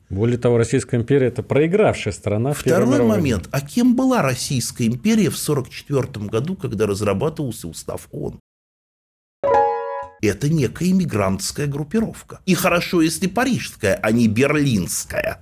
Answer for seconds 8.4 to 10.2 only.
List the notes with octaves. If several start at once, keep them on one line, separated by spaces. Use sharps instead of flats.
A#4 C#5 G#5 B5